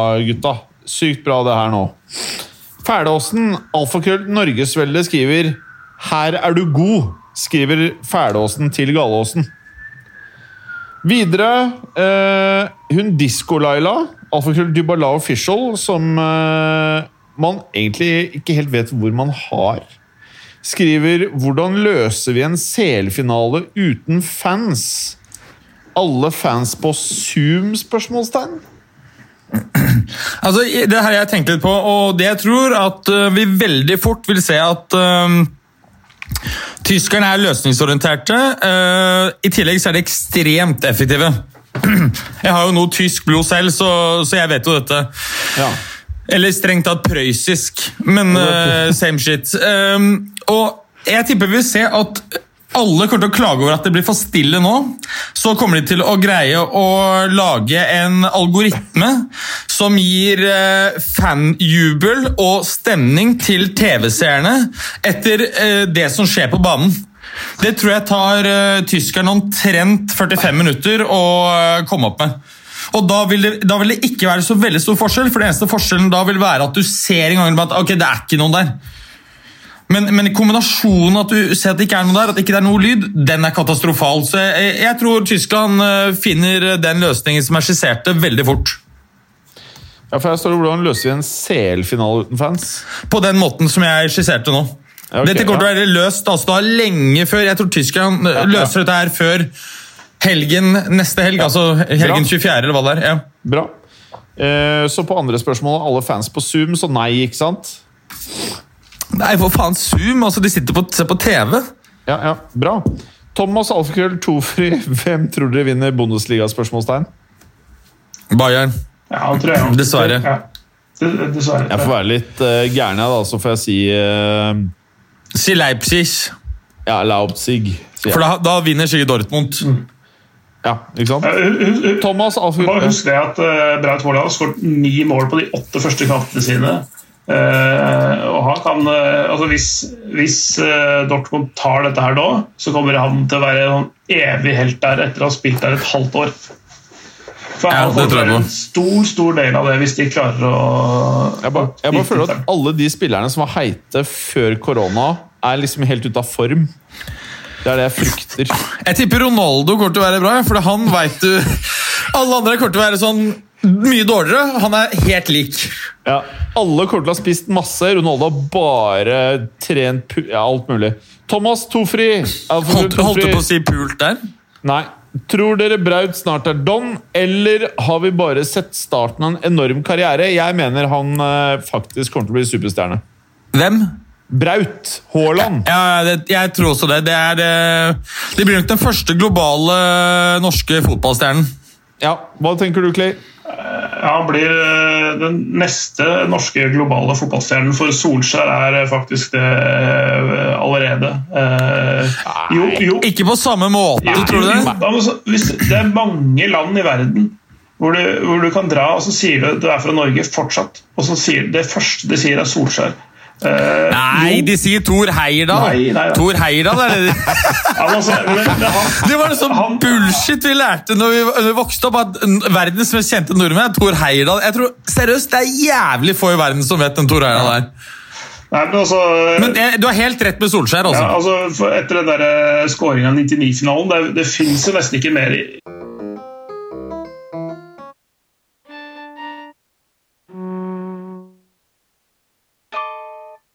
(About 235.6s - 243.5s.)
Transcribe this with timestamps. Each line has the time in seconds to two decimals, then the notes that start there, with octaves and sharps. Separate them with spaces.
235.67 F2
235.81 A#1
235.99 G#2
236.16 C4
236.49 G#4
236.72 C2
236.91 E4
237.05 C5
237.33 E3
237.49 F4
237.78 C#4
238.67 D4 A5
239.17 D4 A#5
240.33 F#3
242.72 A4 D#5 C6 D6